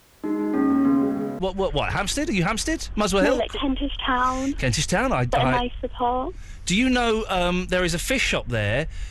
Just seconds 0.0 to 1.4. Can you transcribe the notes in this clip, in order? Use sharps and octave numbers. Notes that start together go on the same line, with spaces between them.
G#3 D#4
G#3
D#2 C#4
D#2
C#3 B3
G#3
C#3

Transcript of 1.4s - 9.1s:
What? What? What? Hampstead? Are you Hampstead? Muswell No, Hill? like Kentish Town. Kentish Town. I. But a I nicer part. do you know um, there is a fish shop there